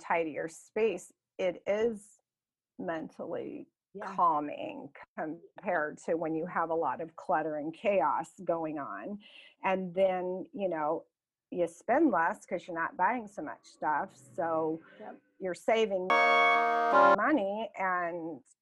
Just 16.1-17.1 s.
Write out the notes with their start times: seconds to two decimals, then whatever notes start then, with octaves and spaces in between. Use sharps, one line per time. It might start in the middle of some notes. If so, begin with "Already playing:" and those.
Already playing: A#3 D#4 C#5 C#6
16.92 G3 C#4 F4